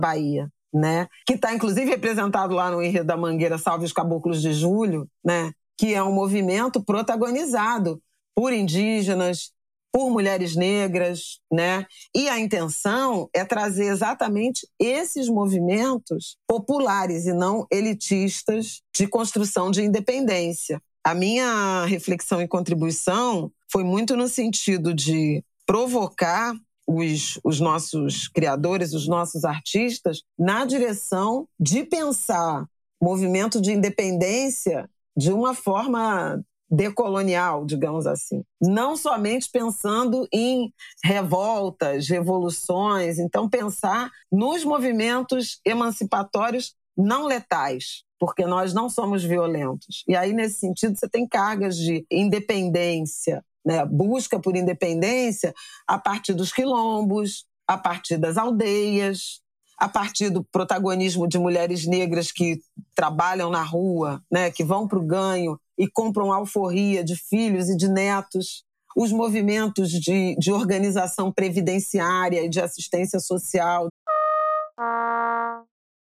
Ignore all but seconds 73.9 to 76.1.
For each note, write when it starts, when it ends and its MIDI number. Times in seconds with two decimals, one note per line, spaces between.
74.08 74.64 75
74.80 75.59 58